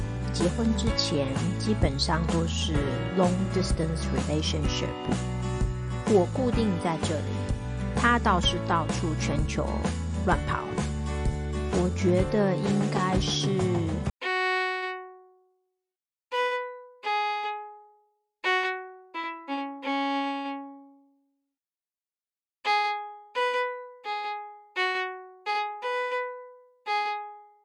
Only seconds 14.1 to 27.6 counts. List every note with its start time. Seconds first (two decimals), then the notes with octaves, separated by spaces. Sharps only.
14.22 F#4
16.32 B4
17.03 G#4
18.44 F#4
19.14 E4
19.48 C#4
19.84 C#4
22.65 G#4
23.35 B4
24.06 G#4
24.76 F#4
25.46 G#4
25.82 B4
26.87 G#4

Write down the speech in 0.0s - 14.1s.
结婚之前，基本上都是 long distance relationship。我固定在这里，他倒是到处全球乱跑。我觉得应该是